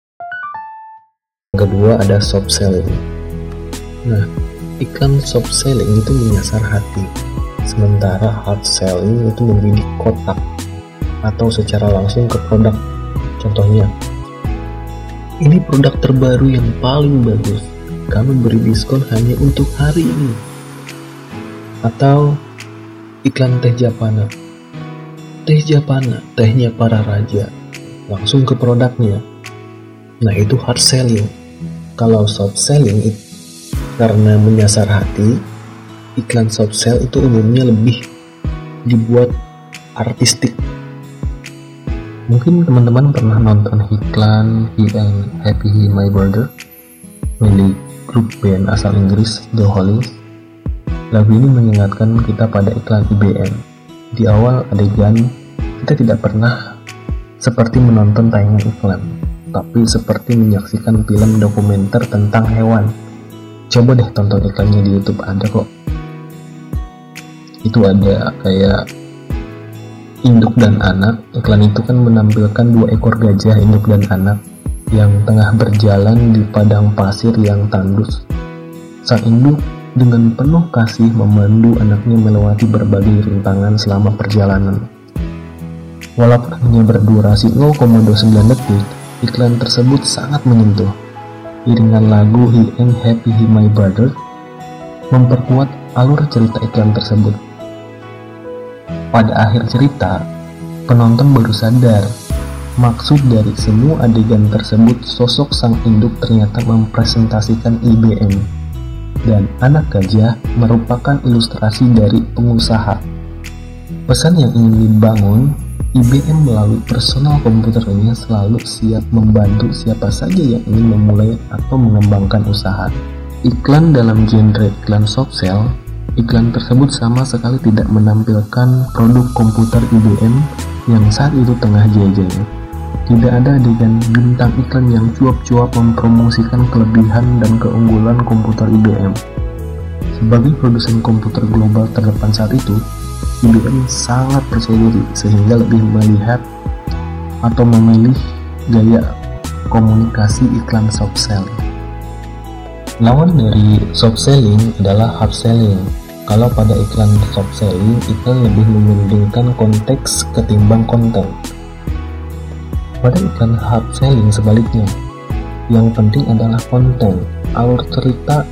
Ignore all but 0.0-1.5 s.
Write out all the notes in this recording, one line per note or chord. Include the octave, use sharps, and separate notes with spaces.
F5
F#6
D6
A5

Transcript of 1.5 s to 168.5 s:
kedua ada soft selling. Nah, iklan soft selling itu menyasar hati, sementara hard selling itu membidik kotak atau secara langsung ke produk. Contohnya, ini produk terbaru yang paling bagus. Kami beri diskon hanya untuk hari ini. Atau iklan teh Japana teh Japana, tehnya para raja, langsung ke produknya. Nah itu hard selling. Kalau soft selling itu karena menyasar hati, iklan soft sell itu umumnya lebih dibuat artistik. Mungkin teman-teman pernah nonton iklan He Happy He My Brother milik grup band asal Inggris The Hollies. Lagu ini mengingatkan kita pada iklan IBM. Di awal adegan kita tidak pernah seperti menonton tayangan iklan, tapi seperti menyaksikan film dokumenter tentang hewan. Coba deh tonton iklannya di YouTube ada kok. Itu ada kayak induk dan anak. Iklan itu kan menampilkan dua ekor gajah induk dan anak yang tengah berjalan di padang pasir yang tandus. Sang induk dengan penuh kasih memandu anaknya melewati berbagai rintangan selama perjalanan. Walaupun hanya berdurasi 0,29 detik, iklan tersebut sangat menyentuh. Iringan lagu He Ain't Happy He My Brother memperkuat alur cerita iklan tersebut. Pada akhir cerita, penonton baru sadar maksud dari semua adegan tersebut sosok sang induk ternyata mempresentasikan IBM dan anak gajah merupakan ilustrasi dari pengusaha. Pesan yang ingin dibangun IBM melalui personal komputernya selalu siap membantu siapa saja yang ingin memulai atau mengembangkan usaha. Iklan dalam genre iklan soft sell, iklan tersebut sama sekali tidak menampilkan produk komputer IBM yang saat itu tengah jaya Tidak ada adegan bintang iklan yang cuap-cuap mempromosikan kelebihan dan keunggulan komputer IBM. Sebagai produsen komputer global terdepan saat itu, IBM sangat percaya diri sehingga lebih melihat atau memilih gaya komunikasi iklan soft selling. Lawan dari soft selling adalah hard selling. Kalau pada iklan soft selling, iklan lebih mementingkan konteks ketimbang konten. Pada iklan hard selling sebaliknya, yang penting adalah konten. Alur cerita